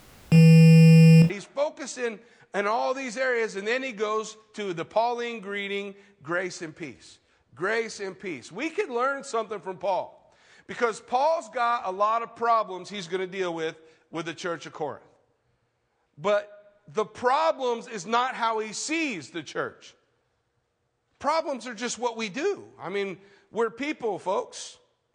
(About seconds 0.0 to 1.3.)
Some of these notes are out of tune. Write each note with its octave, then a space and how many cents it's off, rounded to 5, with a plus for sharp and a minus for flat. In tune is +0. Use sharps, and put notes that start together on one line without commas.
E3 -25